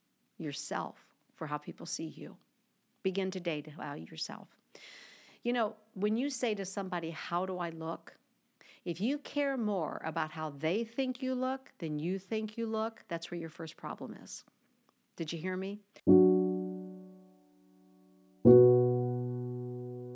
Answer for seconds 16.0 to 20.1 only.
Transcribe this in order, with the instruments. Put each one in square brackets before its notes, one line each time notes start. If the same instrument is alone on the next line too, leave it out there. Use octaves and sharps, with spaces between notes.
[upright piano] F#3 D4 F#4
B2 B3 F#4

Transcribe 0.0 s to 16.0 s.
yourself for how people see you. Begin today to value yourself. You know, when you say to somebody, How do I look? If you care more about how they think you look than you think you look, that's where your first problem is. Did you hear me?